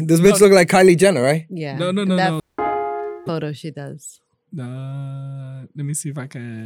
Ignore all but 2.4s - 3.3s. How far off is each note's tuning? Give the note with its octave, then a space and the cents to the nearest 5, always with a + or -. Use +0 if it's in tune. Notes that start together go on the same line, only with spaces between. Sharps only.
F4 +0 G#4 +0